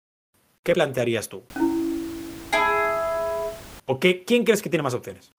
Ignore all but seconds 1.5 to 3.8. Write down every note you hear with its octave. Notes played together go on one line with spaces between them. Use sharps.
C#4 E4
E4 G#4 G#5 A5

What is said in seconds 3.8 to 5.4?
¿O qué, quién crees que tiene más opciones?